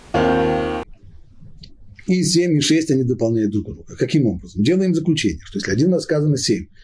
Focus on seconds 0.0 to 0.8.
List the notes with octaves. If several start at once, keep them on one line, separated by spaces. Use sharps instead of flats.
D#2 D#3 C4 F4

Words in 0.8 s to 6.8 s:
И семь и шесть они дополняют друг друга. Каким образом? Делаем заключение, что если один раз сказано семь,